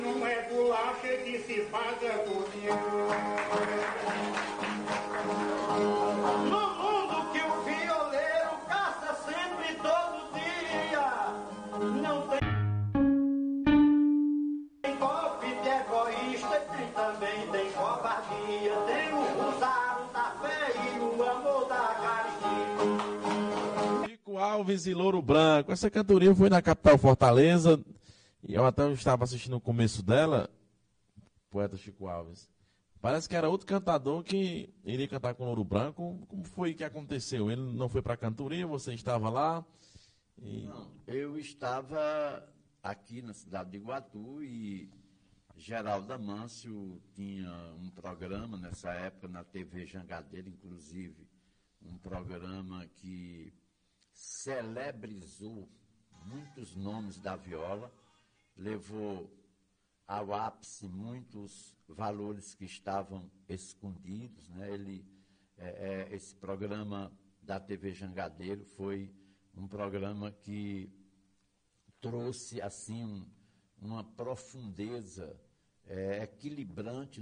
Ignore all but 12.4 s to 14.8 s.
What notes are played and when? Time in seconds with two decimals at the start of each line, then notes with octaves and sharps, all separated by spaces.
12.41 G#2
12.95 C#4
13.67 D4